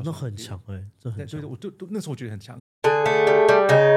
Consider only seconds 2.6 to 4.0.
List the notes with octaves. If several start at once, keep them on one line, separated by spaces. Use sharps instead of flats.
D3 G#4
A3
G3
G3
C#3 D#4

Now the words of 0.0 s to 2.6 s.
那很强哎、欸，这很所以我就那时候我觉得很强。